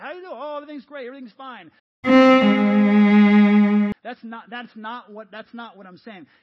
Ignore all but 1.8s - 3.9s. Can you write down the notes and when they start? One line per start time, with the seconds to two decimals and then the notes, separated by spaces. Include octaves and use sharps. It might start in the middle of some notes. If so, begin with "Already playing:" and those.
2.06 C4
2.49 G#3